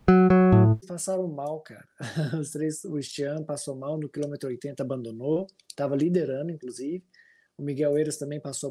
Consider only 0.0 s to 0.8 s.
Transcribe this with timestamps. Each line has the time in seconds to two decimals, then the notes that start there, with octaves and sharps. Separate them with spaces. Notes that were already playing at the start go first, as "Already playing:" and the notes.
0.08 F#3
0.30 F#3
0.52 A2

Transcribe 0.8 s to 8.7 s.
passaram mal, cara. Os três, o Stian passou mal no quilômetro 80, abandonou, estava liderando, inclusive. O Miguel Eiras também passou